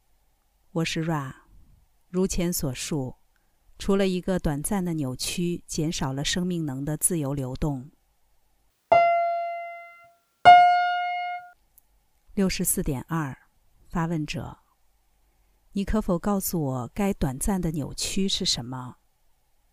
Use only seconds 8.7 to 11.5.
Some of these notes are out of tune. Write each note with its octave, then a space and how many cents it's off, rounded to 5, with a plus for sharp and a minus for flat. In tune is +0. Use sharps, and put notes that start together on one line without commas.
F5 -35
F5 +30